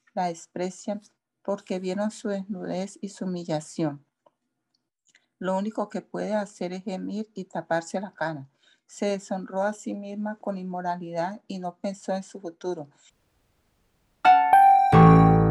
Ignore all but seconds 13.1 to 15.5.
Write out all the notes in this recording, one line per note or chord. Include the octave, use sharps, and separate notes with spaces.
F#5 A5 F6
G5
A1 G4 C#6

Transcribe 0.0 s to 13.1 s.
la desprecian porque vieron su desnudez y su humillación. Lo único que puede hacer es gemir y taparse la cara. Se deshonró a sí misma con inmoralidad y no pensó en su futuro.